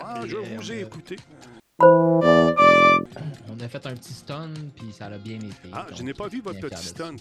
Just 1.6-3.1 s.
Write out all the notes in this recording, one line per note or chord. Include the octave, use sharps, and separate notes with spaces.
E3 C5 B5
E2 D5
F1 D5 D6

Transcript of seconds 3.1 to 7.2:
On a fait un petit stun, puis ça a bien été. Ah, je n'ai pas vu votre petit stunt.